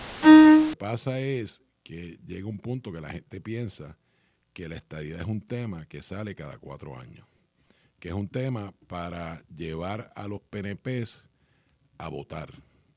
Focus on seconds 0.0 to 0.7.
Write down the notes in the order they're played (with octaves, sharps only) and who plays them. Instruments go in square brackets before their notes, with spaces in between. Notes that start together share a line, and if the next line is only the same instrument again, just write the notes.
[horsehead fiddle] D#4